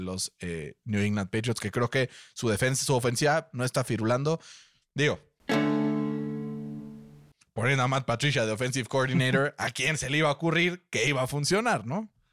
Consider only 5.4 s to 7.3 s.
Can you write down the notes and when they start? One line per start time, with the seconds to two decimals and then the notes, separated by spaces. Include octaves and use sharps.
5.49 D3 A3 C#4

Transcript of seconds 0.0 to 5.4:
los eh, New England Patriots, que creo que su defensa, su ofensiva no está firulando. Digo,